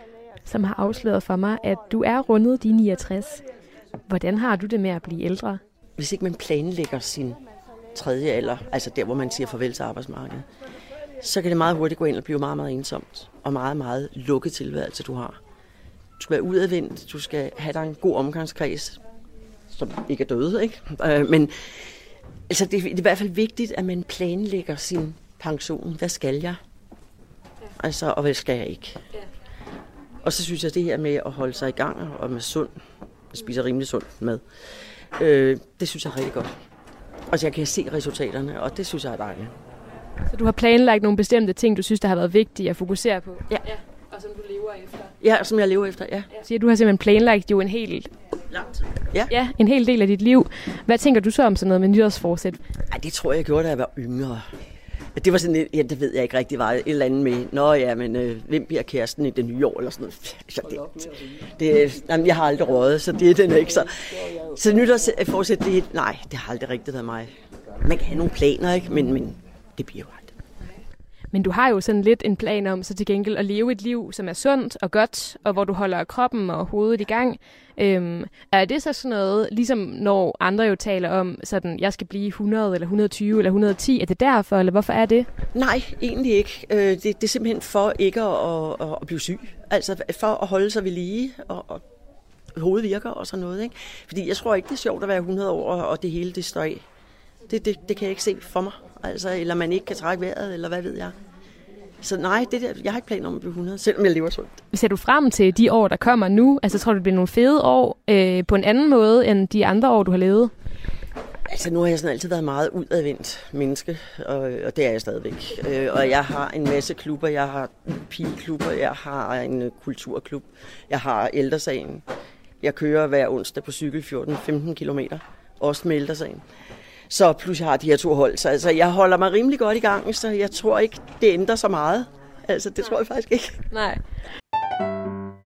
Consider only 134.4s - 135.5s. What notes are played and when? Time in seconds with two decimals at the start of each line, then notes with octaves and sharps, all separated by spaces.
134.53 A5
134.62 G5
134.71 F#5
134.79 G2 E5
135.05 G2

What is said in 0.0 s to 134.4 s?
som har afsløret for mig, at du er rundet de 69. Hvordan har du det med at blive ældre? Hvis ikke man planlægger sin tredje alder, altså der, hvor man siger farvel til arbejdsmarkedet, så kan det meget hurtigt gå ind og blive meget, meget ensomt. Og meget, meget lukket tilværelse, du har. Du skal være udadvendt, du skal have dig en god omgangskreds, som ikke er døde, ikke? Øh, men altså, det, det er i hvert fald vigtigt, at man planlægger sin pension. Hvad skal jeg? Altså, og hvad skal jeg ikke? Og så synes jeg, det her med at holde sig i gang og med sund, jeg spiser rimelig sund mad, øh, det synes jeg er rigtig godt. Altså, jeg kan se resultaterne, og det synes jeg er dejligt. Så du har planlagt nogle bestemte ting, du synes, der har været vigtige at fokusere på? Ja. ja. Og som du lever efter? Ja, som jeg lever efter, ja. Så du har simpelthen planlagt jo en hel, Lang tid. Ja. ja, en hel del af dit liv. Hvad tænker du så om sådan noget med nytårsforsæt? Ej, det tror jeg, jeg gjorde, da jeg var yngre. Det var sådan et, ja, det ved jeg ikke rigtig, var et eller andet med, nå ja, men øh, hvem bliver kæresten i det nye år, eller sådan noget. Så det, det, jamen, jeg har aldrig rådet, så det er den ikke så. Så nytårsforsæt, det, nej, det har aldrig rigtig været mig. man kan have nogle planer, ikke? Men, men det bliver jo aldrig. Men du har jo sådan lidt en plan om så til gengæld at leve et liv, som er sundt og godt, og hvor du holder kroppen og hovedet i gang. Øhm, er det så sådan noget, ligesom når andre jo taler om, sådan, jeg skal blive 100 eller 120 eller 110, er det derfor, eller hvorfor er det? Nej, egentlig ikke. Øh, det, det er simpelthen for ikke at, at, at blive syg. Altså for at holde sig ved lige, og, og hovedet virker og sådan noget. Ikke? Fordi jeg tror ikke, det er sjovt at være 100 år, og det hele det står af. Det, det, det kan jeg ikke se for mig. Altså, eller man ikke kan trække vejret, eller hvad ved jeg. Så nej, det der, jeg har ikke planer om at blive 100, selvom jeg lever sundt. Ser du frem til de år, der kommer nu? Altså, tror du, det bliver nogle fede år øh, på en anden måde, end de andre år, du har levet? Altså, nu har jeg sådan altid været meget udadvendt menneske, og, og det er jeg stadigvæk. Øh, og jeg har en masse klubber. Jeg har pigeklubber, jeg har en kulturklub, jeg har ældresagen. Jeg kører hver onsdag på cykel 14-15 km, også med ældresagen. Så plus jeg har de her to hold. Så altså, jeg holder mig rimelig godt i gang, så jeg tror ikke, det ændrer så meget. Altså, det tror jeg faktisk ikke. Nej.